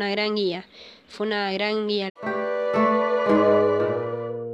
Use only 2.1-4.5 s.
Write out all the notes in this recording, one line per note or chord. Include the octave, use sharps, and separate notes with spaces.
A3 G4 B4 D5
A3 A4
G#2 G#3
A#2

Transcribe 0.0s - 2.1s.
una gran guía. Fue una gran guía